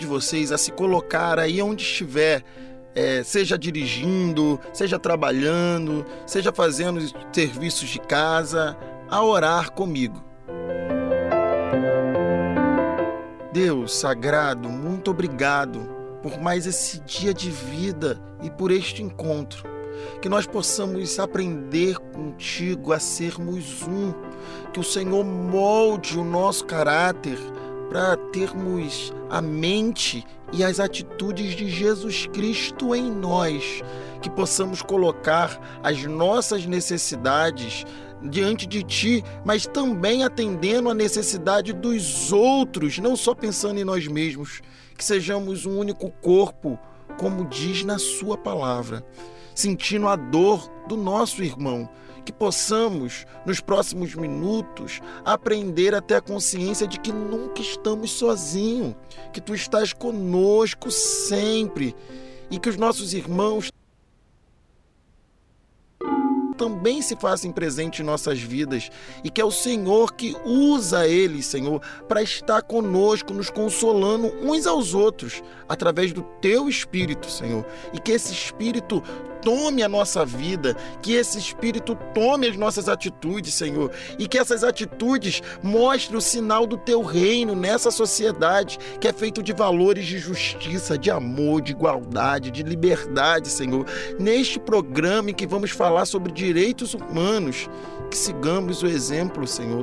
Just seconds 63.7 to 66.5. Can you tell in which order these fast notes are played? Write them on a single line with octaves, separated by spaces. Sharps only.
F#4 C#4 C4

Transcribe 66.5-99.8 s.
também se façam presentes em nossas vidas e que é o Senhor que usa eles, Senhor, para estar conosco, nos consolando uns aos outros através do teu Espírito, Senhor, e que esse Espírito tome a nossa vida, que esse Espírito tome as nossas atitudes, Senhor, e que essas atitudes mostrem o sinal do teu reino nessa sociedade que é feito de valores de justiça, de amor, de igualdade, de liberdade, Senhor. Neste programa em que vamos falar sobre direitos humanos, que sigamos o exemplo, Senhor,